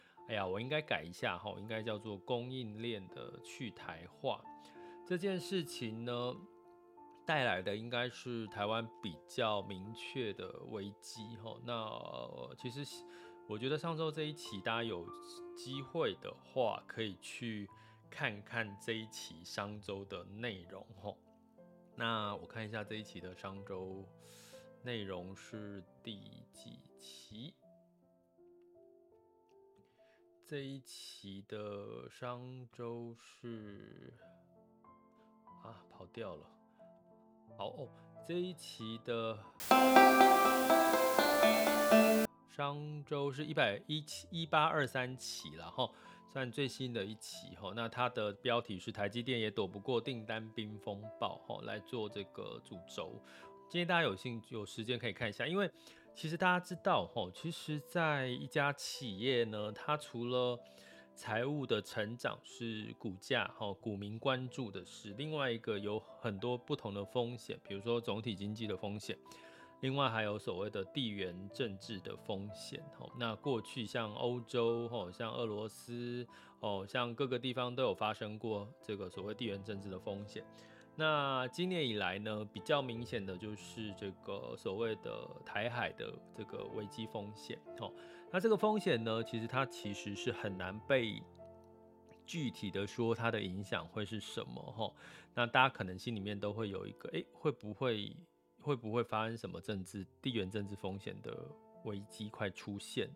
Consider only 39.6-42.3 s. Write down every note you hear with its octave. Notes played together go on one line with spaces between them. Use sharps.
C4
G4
G4
C4
E4
C5
D4
A3
D4
A3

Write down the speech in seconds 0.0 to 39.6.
哎呀，我应该改一下哈，应该叫做供应链的去台化这件事情呢。带来的应该是台湾比较明确的危机哈。那、其实我觉得上周这一期大家有机会的话，可以去看看这一期商周的内容哈。那我看一下这一期的商周内容是第几期？这一期的商周是啊，跑掉了。好哦，这一期的